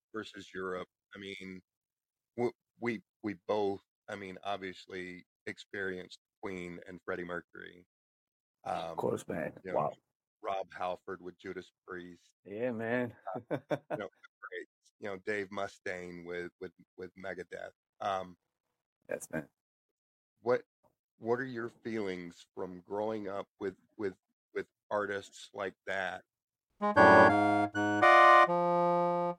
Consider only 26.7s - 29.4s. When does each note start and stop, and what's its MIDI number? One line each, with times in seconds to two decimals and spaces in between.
26.82 26.91 56
26.96 27.28 42
26.96 27.28 45
26.96 27.28 55
26.96 27.28 62
26.96 27.28 73
26.96 27.28 91
27.29 27.64 44
27.29 27.64 77
27.75 28.00 44
27.75 28.00 90
28.02 28.43 65
28.02 28.43 74
28.02 28.43 75
28.02 28.43 78
28.02 28.43 84
28.02 28.43 86
28.48 29.30 53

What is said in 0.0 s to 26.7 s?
versus Europe? I mean, we we, we both, I mean, obviously experienced Queen and Freddie Mercury. Of Um, course, man. you know, Wow. Rob Halford with Judas Priest. Yeah, man. You know. You know, Dave Mustaine with with with Megadeth. Um, yes, man. what what are your feelings from growing up with with with artists like that?